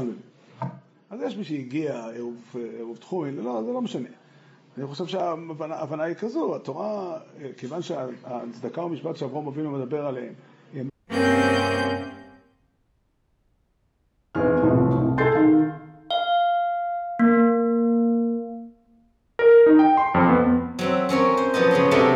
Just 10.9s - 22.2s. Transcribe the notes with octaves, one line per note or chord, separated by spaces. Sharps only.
G2 C3 A#3 C4 C#4 G6
G#1 E2 E3 G#4 F6
C2 A2 E3 F3
C2
G#4 A4 C6 G6 A6 C7
D#3 F5
F5
A#3
A#4
D#4
G5
C6
F2
B3
F#3 C4 E5
C4 C#4 A#4 C#5
C5
F3 F#3 B3 F4 D#5
C#3 B3 C#5 C6
C3 F#3 G3 A3 D4 D#5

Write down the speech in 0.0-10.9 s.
מביא. אז יש מי שהגיע עירוב תחומין, לא, זה לא משנה. אני חושב שההבנה היא כזו, התורה, כיוון שהצדקה ומשפט שאברום אבינו מדבר עליהם